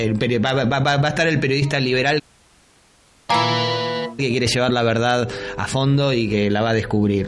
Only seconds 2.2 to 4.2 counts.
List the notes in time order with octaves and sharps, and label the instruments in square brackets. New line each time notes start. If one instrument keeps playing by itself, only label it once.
[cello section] A#2 [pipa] A#3 E4 [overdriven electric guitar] B4 G#5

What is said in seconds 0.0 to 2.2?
el va, va- va- va a estar el periodista liberal